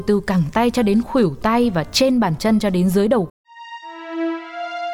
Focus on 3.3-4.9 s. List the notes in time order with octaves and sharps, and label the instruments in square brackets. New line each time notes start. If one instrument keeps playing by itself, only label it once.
[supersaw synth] A#5
E4
F5